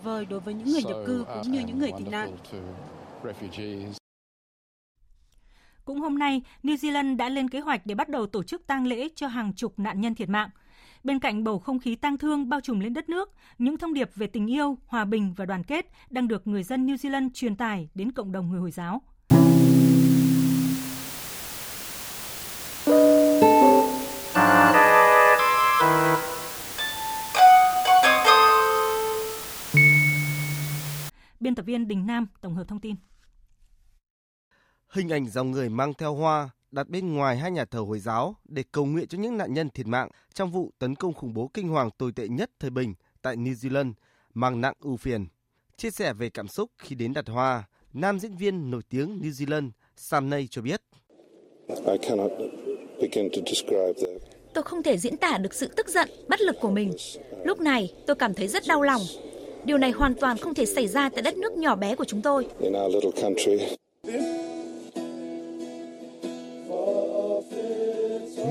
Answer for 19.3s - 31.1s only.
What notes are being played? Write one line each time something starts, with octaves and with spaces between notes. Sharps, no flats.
C3 E3 C#4
D4 B4 D#5
A4
C4 G4 C#5
G#2 F3 F#3 D4 A5 F#6
G#4 B4 D5 D#5 A5
C6 D6 E6 G#6
D#3 E4 B4
A5
F#5 G5 D#6
F#5 C#6
C4 C#5 D#5 D#6
A4 C5 D#6
D3 C#7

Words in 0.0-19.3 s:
vời đối với những người nhập cư cũng như những người tị nạn. Cũng hôm nay, New Zealand đã lên kế hoạch để bắt đầu tổ chức tang lễ cho hàng chục nạn nhân thiệt mạng. Bên cạnh bầu không khí tang thương bao trùm lên đất nước, những thông điệp về tình yêu, hòa bình và đoàn kết đang được người dân New Zealand truyền tải đến cộng đồng người Hồi giáo.